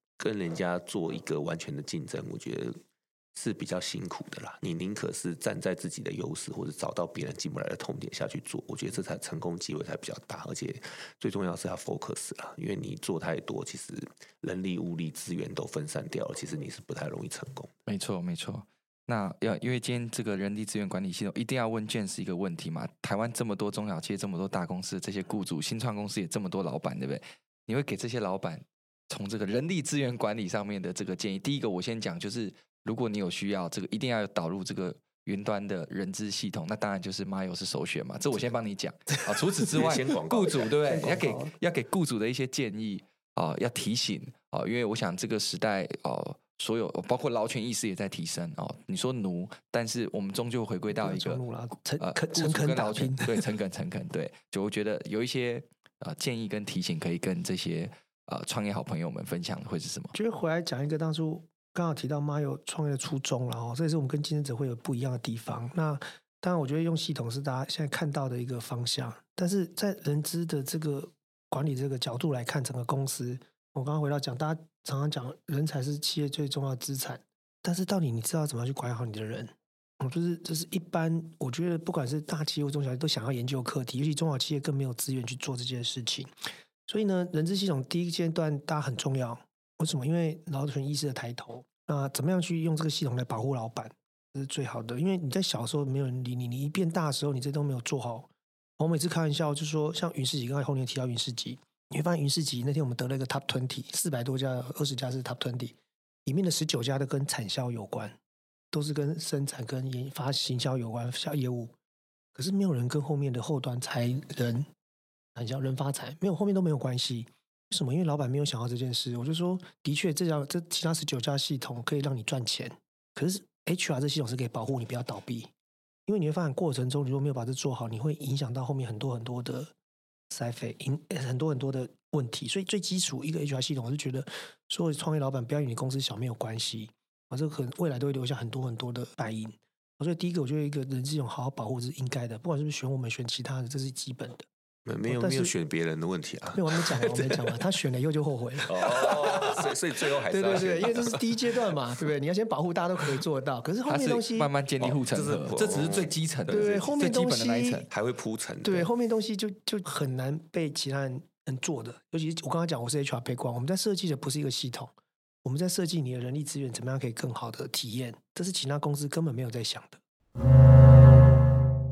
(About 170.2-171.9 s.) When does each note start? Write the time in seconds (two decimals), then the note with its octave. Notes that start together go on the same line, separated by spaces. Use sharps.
170.38 D#2 C3